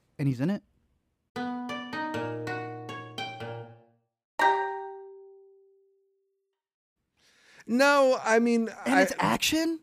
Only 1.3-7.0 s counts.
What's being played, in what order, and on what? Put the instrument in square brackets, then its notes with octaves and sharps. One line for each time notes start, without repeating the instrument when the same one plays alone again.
[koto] B3
D5
D#4
A#2
F#4
C#5
G5
A#2
[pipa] G4 A#5